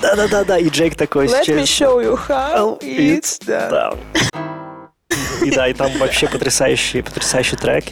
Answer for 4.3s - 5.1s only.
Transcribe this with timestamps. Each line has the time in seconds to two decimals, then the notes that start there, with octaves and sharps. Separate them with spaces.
4.33 G2 D#3 G3 C4 E4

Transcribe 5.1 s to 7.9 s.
И да, и там вообще потрясающий, потрясающий трек.